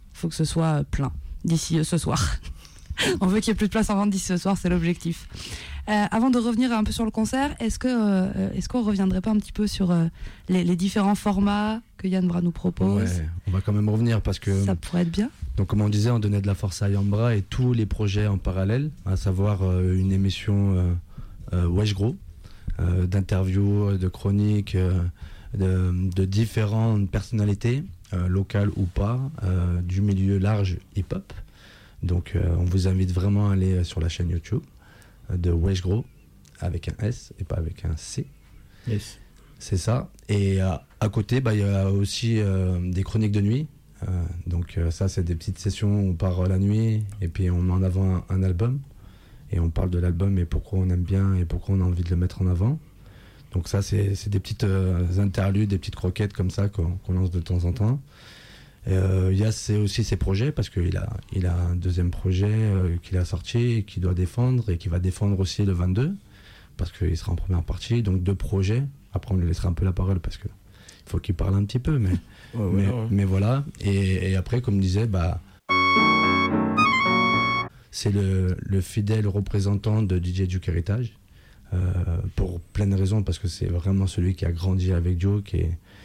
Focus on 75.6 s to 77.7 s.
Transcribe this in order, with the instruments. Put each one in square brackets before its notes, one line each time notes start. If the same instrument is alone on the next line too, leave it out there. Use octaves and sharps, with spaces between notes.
[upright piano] F#2 [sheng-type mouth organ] C#6
[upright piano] D#3 F#3 A3
F#2
D#3 F#3 A3
[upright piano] A#1 [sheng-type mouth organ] D#6
[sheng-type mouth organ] C#6
C6
C#6
[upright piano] A#2 F#3
A#1